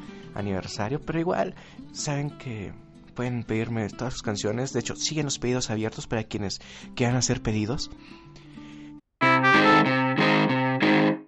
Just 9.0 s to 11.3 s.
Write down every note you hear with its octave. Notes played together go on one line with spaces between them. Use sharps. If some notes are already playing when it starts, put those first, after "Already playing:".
C3 E4
G4
D#3 G#3 C4 D#4
A4
C3
D#3 G#3 C4 D#4
C3
D#3 G#3 C4 D#4